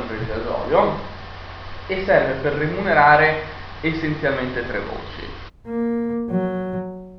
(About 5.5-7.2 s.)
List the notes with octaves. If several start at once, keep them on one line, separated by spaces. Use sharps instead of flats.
A#3
F#3